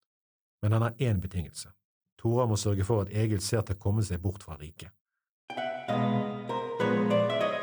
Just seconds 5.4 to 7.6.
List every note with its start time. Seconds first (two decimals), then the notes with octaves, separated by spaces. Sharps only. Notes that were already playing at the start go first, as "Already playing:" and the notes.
5.50 G5
5.57 E5 F#5
5.88 C2 B2 G#3 B3 D#5 F5
6.49 A#4 C5
6.79 A#2 F3 G#3 B3 B4 C#5
7.10 C5 D5
7.30 E5
7.41 C#5 D#5